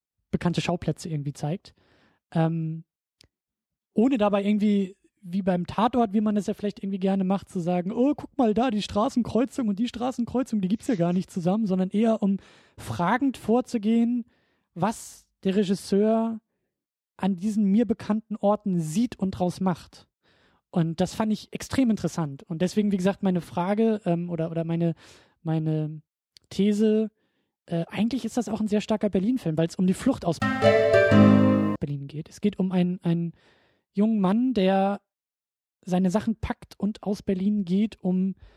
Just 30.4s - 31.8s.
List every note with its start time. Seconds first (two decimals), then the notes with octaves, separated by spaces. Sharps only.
30.42 C4
30.62 A4 D5 E5
30.93 G4 D5
31.11 G#2 D#3 C4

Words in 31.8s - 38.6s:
Berlin geht. Es geht um einen, einen jungen Mann, der seine Sachen packt und aus Berlin geht, um